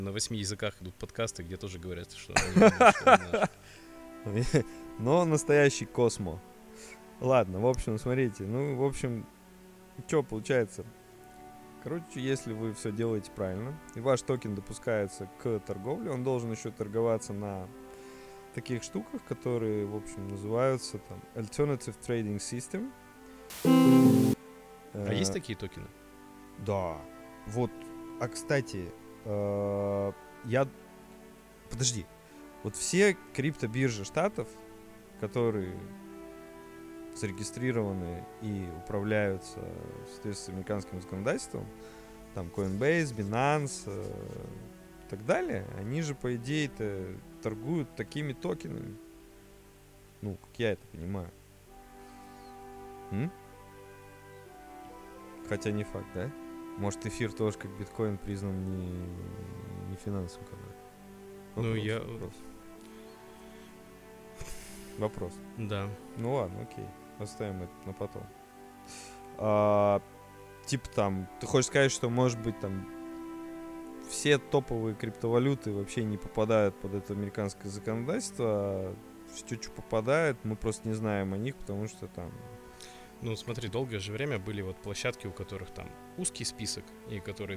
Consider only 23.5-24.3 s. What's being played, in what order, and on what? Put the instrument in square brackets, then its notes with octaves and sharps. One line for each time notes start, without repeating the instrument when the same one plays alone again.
[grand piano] E3 [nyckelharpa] C4
[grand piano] C3
A2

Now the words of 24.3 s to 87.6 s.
А Э, есть такие токены? Да. Вот. А кстати, э, я. Подожди. Вот все криптобиржи штатов, которые зарегистрированы и управляются в соответствии с американским законодательством, там Coinbase, Binance э, и так далее, они же, по идее-то, торгуют такими токенами. Ну, как я это понимаю. М? Хотя не факт, да? Может, эфир тоже как биткоин признан не, не финансовым каналом. Ну, я- Вопрос. Вопрос. Да. Ну ладно, окей. Оставим это на потом. А, типа там, ты хочешь сказать, что может быть там все топовые криптовалюты вообще не попадают под это американское законодательство, а все, что попадает, мы просто не знаем о них, потому что там... Ну, смотри, долгое же время были вот площадки, у которых там узкий список, и которые